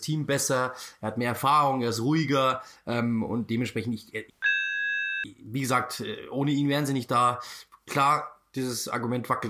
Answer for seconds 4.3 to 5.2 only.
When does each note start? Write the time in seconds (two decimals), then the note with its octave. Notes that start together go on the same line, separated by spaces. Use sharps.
4.42 G6 G#6 E7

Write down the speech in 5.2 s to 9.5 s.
wie gesagt, ohne ihn wären sie nicht da. Klar, dieses Argument wackelt.